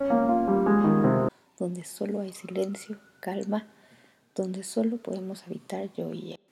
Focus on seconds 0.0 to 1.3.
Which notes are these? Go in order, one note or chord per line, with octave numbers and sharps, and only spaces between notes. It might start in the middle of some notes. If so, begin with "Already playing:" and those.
Already playing: C#4
A#3
F4
G3
G#3
D#3
C3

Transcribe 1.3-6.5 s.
donde solo hay silencio, calma donde solo podemos habitar yo y ella.